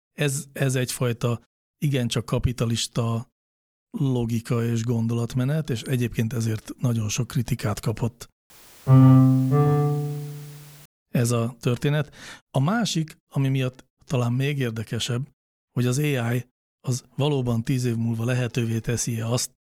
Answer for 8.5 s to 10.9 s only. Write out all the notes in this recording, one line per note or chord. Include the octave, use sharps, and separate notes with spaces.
C3
D3